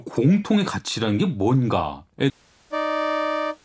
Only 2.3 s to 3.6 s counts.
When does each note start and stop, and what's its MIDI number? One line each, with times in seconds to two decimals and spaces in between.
2.72 3.50 63
2.72 3.50 74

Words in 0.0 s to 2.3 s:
공통의 가치라는 게 뭔가에